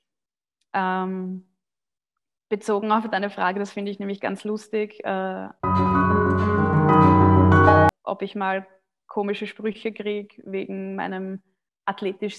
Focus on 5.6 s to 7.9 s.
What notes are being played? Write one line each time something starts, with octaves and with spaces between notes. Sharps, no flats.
F#2 B5 D#6
F#2
D#6
F#2 C#6 F#6
G#3
F#2
G#3
D#3
D#3
F#2 B5 D#6
F#2
F#2
F#2
D#3 C#6 F#6
D#5 G#5